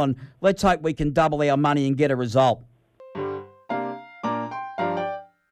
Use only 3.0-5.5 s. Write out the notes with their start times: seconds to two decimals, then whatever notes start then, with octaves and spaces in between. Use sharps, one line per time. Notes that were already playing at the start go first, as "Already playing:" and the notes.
Already playing: C5
3.15 G2 D3 G3
3.69 C3 A#3 D4 F5 A#5
4.23 A#2 A#3 D4 A#5 D6
4.51 G5 C6
4.78 G2 F3 D4 F5 A#5
4.97 D5 G5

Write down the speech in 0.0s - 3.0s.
And let's hope we can double our money and get a result.